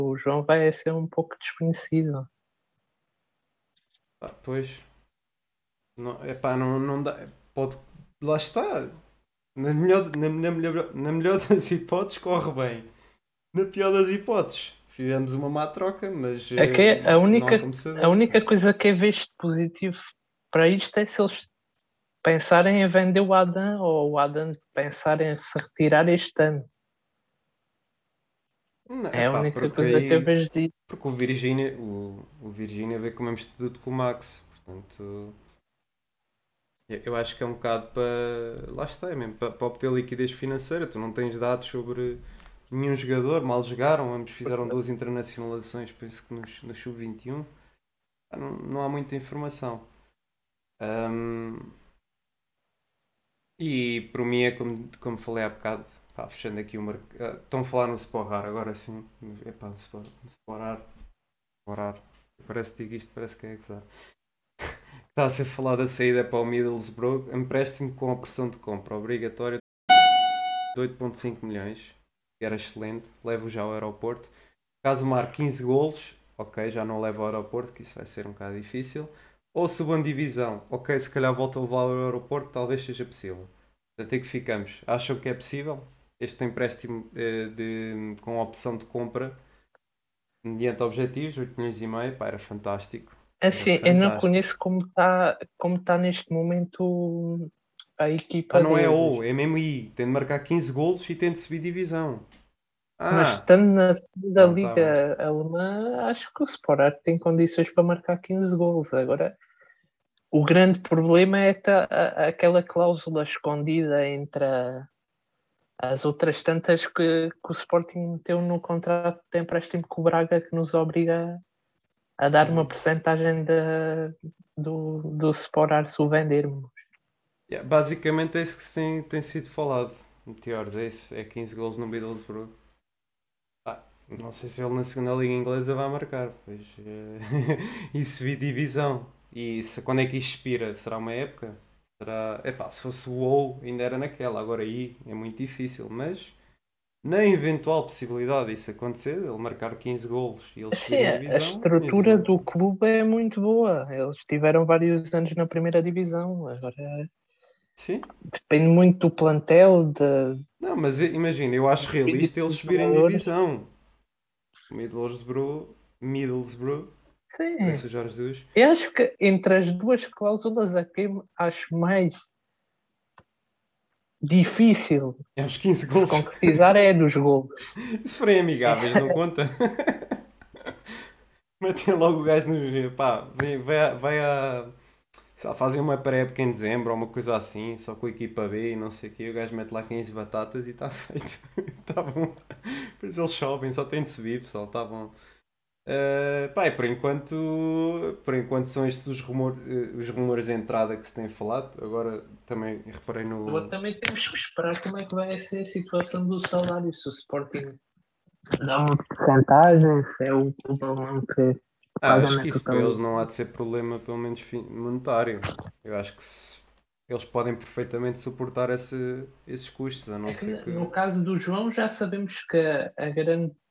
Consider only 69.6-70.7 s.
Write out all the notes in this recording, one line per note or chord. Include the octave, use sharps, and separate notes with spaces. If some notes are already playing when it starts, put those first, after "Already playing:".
F#5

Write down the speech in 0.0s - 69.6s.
O João vai ser um pouco desconhecido. Pá, pois. Não, epá, não, não dá. Pode. Lá está. Na melhor, na, na melhor, na melhor das hipóteses corre bem. Na pior das hipóteses, fizemos uma má troca, mas. É que eh, a única- como. A única coisa que é visto positivo para isto é se eles pensarem em vender o Adam ou o Adam pensarem em se retirar este ano. Não, É a única coisa aí- que eu vejo disso. Porque o Virgínia, o, o Virgínia veio com o mesmo estatuto que o Max, portanto eu, acho que é um bocado para lá está, é mesmo para, para obter liquidez financeira, tu não tens dados sobre nenhum jogador, mal jogaram, ambos fizeram duas internacionalizações, penso que nos, no Sub-21 Ah, não, não há muita informação. Ahm, e para mim é como, como falei há bocado, pá, fechando aqui o mercado. estão a falar no Sporrar agora sim. Epá, no Spor- no Sporrar. Sporrar. Parece que digo isto, parece que é gozar. Está a ser falado a saída para o Middlesbrough, empréstimo com opção de compra obrigatória